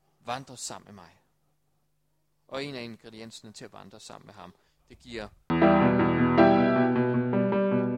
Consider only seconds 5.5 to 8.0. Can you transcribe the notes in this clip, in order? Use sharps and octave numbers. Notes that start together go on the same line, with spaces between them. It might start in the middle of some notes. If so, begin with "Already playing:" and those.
Already playing: E2
G3 E4 G4
B2
E2
B2
G3 E4 G4
B2
B2
B2
B2
G3
G3
B2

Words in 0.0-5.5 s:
vandre sammen med mig. Og en af ingredienserne til at vandre sammen med ham, det giver